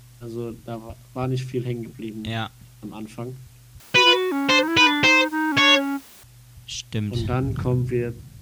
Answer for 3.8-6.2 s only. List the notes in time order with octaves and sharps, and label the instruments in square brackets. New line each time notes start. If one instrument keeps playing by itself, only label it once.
[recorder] F#4 [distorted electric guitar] B4
[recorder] F4
F#4
C#4
[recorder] D4 [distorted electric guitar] C5
[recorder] D#4
E4
[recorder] D#4 [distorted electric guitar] B4
[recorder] D4
[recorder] D#4 [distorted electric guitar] C5
[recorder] D#4
C#4
[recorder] D4 [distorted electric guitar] C#5
[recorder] C#4